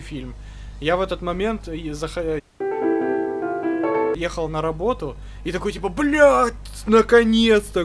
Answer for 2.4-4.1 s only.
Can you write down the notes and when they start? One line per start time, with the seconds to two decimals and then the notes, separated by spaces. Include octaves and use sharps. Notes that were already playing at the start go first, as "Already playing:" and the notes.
2.60 G4
2.71 A4
2.82 E4 G4
3.01 E4 G4
3.42 F4
3.63 E4
3.83 A4 C#5
3.94 A4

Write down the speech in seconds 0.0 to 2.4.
фильм. Я в этот момент и зах-